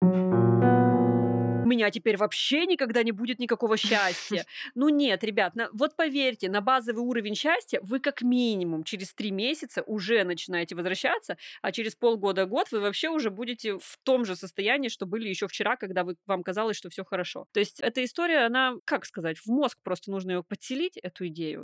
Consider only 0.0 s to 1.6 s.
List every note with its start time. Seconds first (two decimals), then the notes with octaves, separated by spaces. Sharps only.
0.02 F#3
0.32 A#2
0.62 B3
0.92 A#2
1.22 A#2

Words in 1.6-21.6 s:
меня теперь вообще никогда не будет никакого счастья. Ну нет, ребят, вот поверьте, на базовый уровень счастья вы как минимум через три месяца уже начинаете возвращаться, а через полгода-год вы вообще уже будете в том же состоянии, что были еще вчера, когда вы, вам казалось, что все хорошо. То есть эта история, она, как сказать, в мозг просто нужно ее подселить, эту идею,